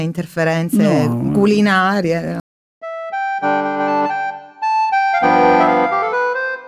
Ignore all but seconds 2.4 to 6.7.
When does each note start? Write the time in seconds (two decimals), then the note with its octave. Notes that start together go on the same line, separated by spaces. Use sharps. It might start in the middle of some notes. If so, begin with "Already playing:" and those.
2.82 E5
3.12 G5
3.42 D3 G3 D4 G5
3.64 G5
3.79 G5
3.87 A5
4.05 A5
4.09 G5
4.62 A5
4.92 G5
5.14 F5
5.22 G2 F3 B3 G5
5.60 E5
5.67 F5
5.91 G4
6.02 A4
6.12 B4
6.34 C5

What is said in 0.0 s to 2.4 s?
interferenze no, culinarie.